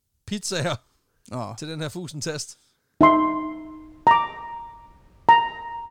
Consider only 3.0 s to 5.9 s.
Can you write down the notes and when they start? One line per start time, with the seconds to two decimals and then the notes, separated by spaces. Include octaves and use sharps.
3.01 D#4 E5 C6
4.07 A#5 D6
5.29 A#5